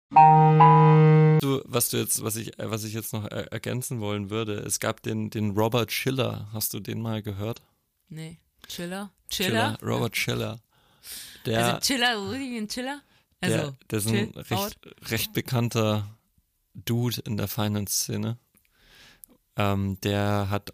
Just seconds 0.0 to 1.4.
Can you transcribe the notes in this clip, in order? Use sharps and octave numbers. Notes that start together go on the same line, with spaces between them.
D#3 G5 A#5
G#5 B5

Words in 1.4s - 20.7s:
du, was du jetzt, was ich, was ich jetzt noch er ergänzen wollen würde, es gab den, den Robert Schiller. Hast du den mal gehört? Nee. Chiller? Chiller? Chiller Robert Schiller. Der, also Chiller, ein Chiller? Also, der, der ist ein recht, recht bekannter Dude in der Finance-Szene. Ähm, der hat